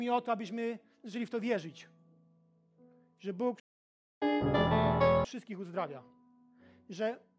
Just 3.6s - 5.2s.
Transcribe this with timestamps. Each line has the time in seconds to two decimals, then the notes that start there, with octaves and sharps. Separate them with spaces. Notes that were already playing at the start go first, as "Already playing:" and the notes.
4.22 D4 G#4
4.41 D#1 C#3
4.54 E1 G#3 D5
4.71 A3
5.00 C#5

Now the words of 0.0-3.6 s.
mi o to, abyśmy żyli w to wierzyć, że Bóg